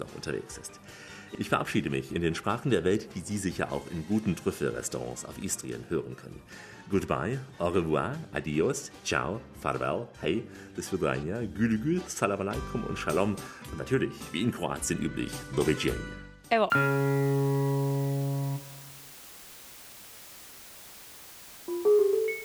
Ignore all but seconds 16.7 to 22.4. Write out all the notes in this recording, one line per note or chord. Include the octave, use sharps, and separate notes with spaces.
C#3 F6
F4
G#4
G4
A4
C#7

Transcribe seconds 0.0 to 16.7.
noch unterwegs ist. Ich verabschiede mich in den Sprachen der Welt, die Sie sicher auch in guten Trüffelrestaurants auf Istrien hören können. Goodbye, au revoir, adios, ciao, farewell, hey, do svidania, gülü salam alaikum und shalom. Und natürlich, wie in Kroatien üblich, doviđenja. Evo,